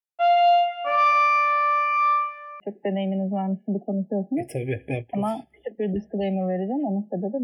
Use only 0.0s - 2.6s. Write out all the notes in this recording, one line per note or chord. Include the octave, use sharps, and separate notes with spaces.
F5
D5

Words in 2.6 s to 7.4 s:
çok deneyiminiz varmış gibi konuşuyorsunuz. E tabi ben Ama küçük bir disclaimer vereceğim. Onun sebebi